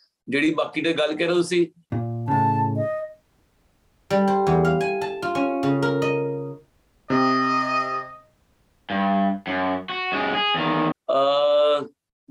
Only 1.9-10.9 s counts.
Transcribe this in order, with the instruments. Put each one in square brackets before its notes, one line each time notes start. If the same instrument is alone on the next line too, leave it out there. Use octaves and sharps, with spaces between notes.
[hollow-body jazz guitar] A#2
[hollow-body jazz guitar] A2 C#3 [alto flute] A5
[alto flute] D#5
[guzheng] G3
C5
E2
F5
G#5
A5
F4
C#4
C#3
A#4
D#5
[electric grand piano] C3 [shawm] D#5
[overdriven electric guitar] G2
F#2
F#4
F#2 G#3
G#4
E2 D#3